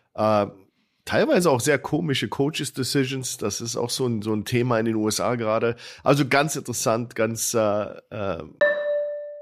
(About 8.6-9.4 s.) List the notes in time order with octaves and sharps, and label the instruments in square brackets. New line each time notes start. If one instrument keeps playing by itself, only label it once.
[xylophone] D5